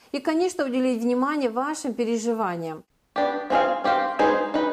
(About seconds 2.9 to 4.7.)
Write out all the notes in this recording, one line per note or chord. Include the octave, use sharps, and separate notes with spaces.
B3 D4 G4
C4 F4 G#4 B4 F5
C4 G4 C5 F5
G#3 B3 D#4 G#4 C5
D#4 B4 D#5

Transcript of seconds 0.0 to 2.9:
И, конечно, уделить внимание вашим переживаниям.